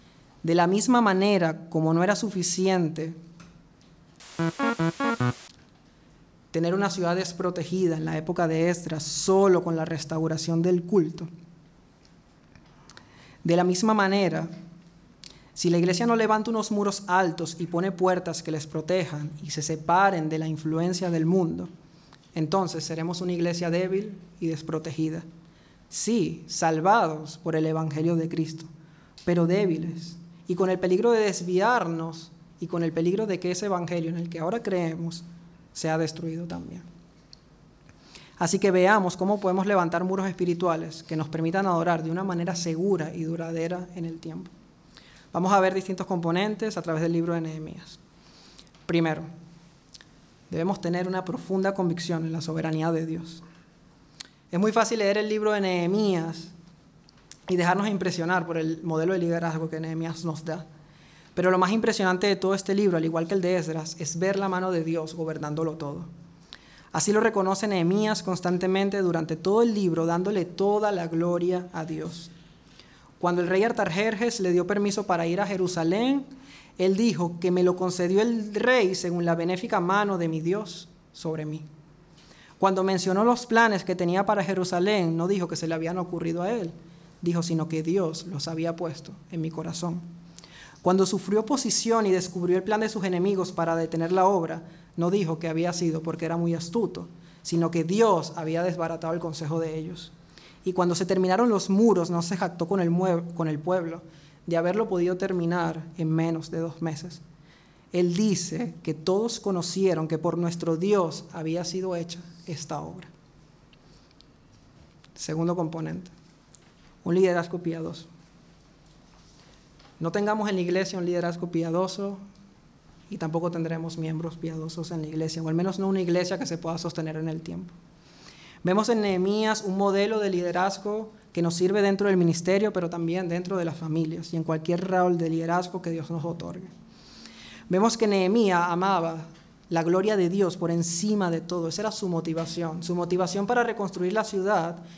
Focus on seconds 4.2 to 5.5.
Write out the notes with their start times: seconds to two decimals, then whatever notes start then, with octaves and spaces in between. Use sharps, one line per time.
4.39 E3
4.60 A#3 C#4
4.79 E3
5.00 A#3 C#4
5.20 B2